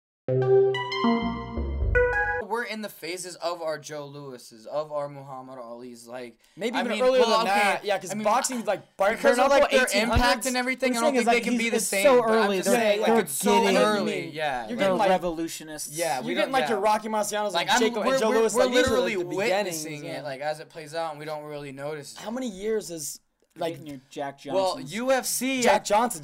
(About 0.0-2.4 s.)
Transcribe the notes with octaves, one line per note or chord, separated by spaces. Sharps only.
C3
G4
B5
C6
A#3
B1
C#2
G1
B4
G#5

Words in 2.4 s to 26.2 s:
We're in the phases of our Joe Louis's, of our Muhammad Ali's. Like Maybe I even mean, earlier well, than okay, that. Yeah, because I mean, boxing's like bar- because of like their impact and everything. I don't think is, they like, can be the it's same. so but I'm early, just they're- saying, like they're it's so getting- early. Yeah, You're getting like- revolutionists. Yeah, You're getting don't- like your. Rocky Marcianos, like, like I'm, Jacob we're, and Joe we're, Louis. we're like, literally like, the beginnings, witnessing it like as it plays out, and we don't really notice. How many years is like Getting your Jack well, Johnson. UFC Jack Johnson?